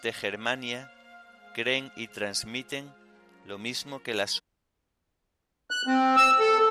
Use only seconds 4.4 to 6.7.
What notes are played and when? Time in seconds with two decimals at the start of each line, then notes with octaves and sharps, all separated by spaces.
5.71 F#6
5.87 C4
6.16 E6
6.40 A4